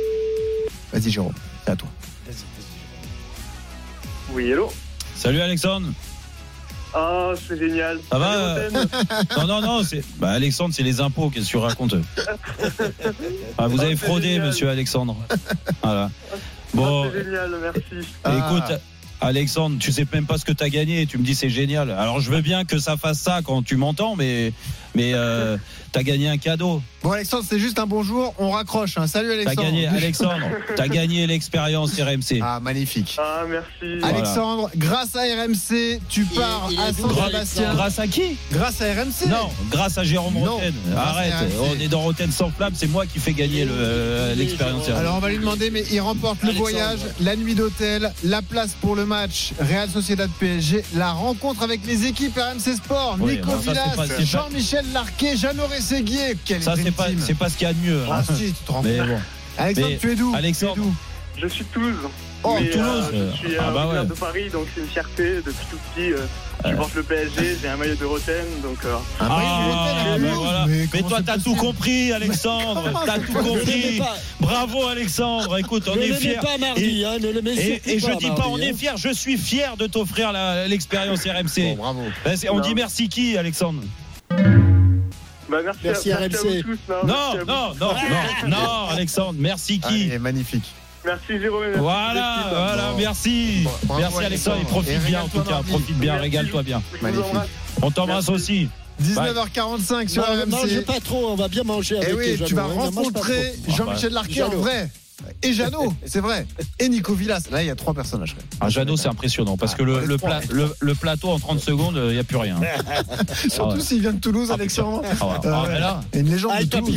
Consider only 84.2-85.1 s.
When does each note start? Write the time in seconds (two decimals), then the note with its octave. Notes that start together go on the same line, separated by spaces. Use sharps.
84.30 F3
84.38 G3
84.45 A2
84.52 F#2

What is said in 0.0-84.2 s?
Vas-y, Jérôme. C'est à toi. Oui, hello. Salut Alexandre. Ah, c'est génial. Ça va. Non, non, non, c'est. Bah, Alexandre, c'est les impôts, qu'est-ce que tu racontes Ah, Vous avez Ah, fraudé, génial. monsieur Alexandre. Voilà. Ah, Bon, c'est génial, merci. Ah. Alexandre, tu sais même pas ce que tu as gagné, tu me dis c'est génial. Alors, je veux bien que ça fasse ça quand tu m'entends, mais, mais euh, tu as gagné un cadeau. Bon, Alexandre, c'est juste un bonjour. On raccroche. hein. Salut, Alexandre. gagné, Alexandre, tu as gagné l'expérience RMC. Ah, magnifique. Ah, merci. Voilà. Alexandre, grâce à RMC, tu pars il à Saint-Sébastien. Grâce à qui? Grâce à RMC Non, grâce à Jérôme Roten. Arrête, on est dans Roten sans flamme, c'est moi qui fais gagner le, euh, l'expérience RMC. Alors on va lui demander, mais il remporte le voyage, la nuit d'hôtel, la place pour le match Real Sociedad PSG, la rencontre avec les équipes RMC Sport, Oui, Nico Villas, pas- Larquet, Jeannot Ça, c'est pas, c'est pas ce qu'il y a de mieux. hein. Ah si, tu te rends Mais compte. bon. Alexandre, Mais tu es d'où Alexandre. Tu es d'où Je suis de Toulouse. Oh, Mais, Toulouse. euh, je suis Ah, euh, bah ouais. de Paris, donc c'est une fierté depuis tout petit. euh, je porte le PSG, j'ai un maillot de Roten, donc euh, Ah, Ah, bah, voilà. mais Mais, toi, t'as tout compris, Alexandre. T'as tout compris. Bravo, Alexandre. Écoute, on Ne est l'aimez fiers. pas mardi, Et- hein, ne le mets Et, je dis pas, mardi, on hein. est fiers. Je suis fier de t'offrir l'expérience RMC. Bon, bravo. Ben, c'est- on Non. dit merci qui, Alexandre?